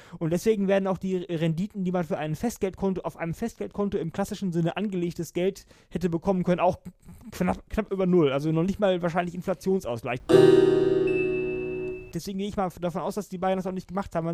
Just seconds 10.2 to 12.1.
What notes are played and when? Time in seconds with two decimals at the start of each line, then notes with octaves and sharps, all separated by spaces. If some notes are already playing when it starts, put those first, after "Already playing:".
10.30 B2 D#3 E4 G4
11.07 E7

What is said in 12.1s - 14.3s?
Deswegen gehe ich mal davon aus, dass die Bayern das auch nicht gemacht haben, weil